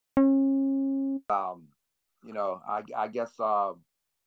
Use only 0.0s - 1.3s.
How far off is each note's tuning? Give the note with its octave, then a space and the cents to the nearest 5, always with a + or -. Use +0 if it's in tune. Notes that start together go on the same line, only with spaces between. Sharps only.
C#4 -35